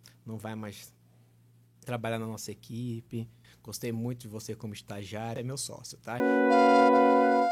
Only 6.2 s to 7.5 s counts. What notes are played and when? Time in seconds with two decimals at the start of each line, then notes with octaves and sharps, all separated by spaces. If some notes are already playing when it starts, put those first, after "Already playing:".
Already playing: A#3 C#4 F#4 B4
6.50 F5
6.92 F5